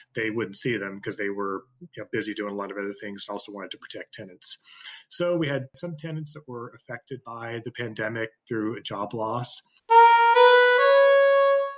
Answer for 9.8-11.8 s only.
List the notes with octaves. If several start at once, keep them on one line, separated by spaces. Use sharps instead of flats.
A#4
B4
C#5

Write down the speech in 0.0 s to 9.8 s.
they wouldn't see them because they were you know, busy doing a lot of other things and also wanted to protect tenants. So we had some tenants that were affected by the pandemic through a job loss.